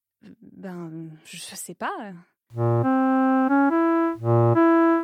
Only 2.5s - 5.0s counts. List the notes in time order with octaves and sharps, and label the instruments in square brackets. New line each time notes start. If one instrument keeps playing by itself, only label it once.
[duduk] A#2
C4
C#4
E4
A#2
E4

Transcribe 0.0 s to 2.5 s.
Ben, je sais pas.